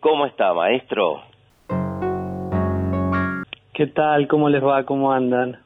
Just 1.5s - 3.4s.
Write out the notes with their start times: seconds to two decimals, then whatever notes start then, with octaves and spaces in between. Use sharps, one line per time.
1.69 F#1 C5
2.02 F#4
2.52 F#2 G#3 C#4
2.93 C#5
3.12 C#6 D6 F6 G#6 A#6 C7